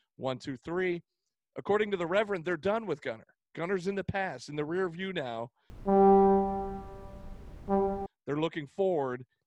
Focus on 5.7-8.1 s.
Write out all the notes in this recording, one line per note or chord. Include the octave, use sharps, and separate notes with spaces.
G3
G3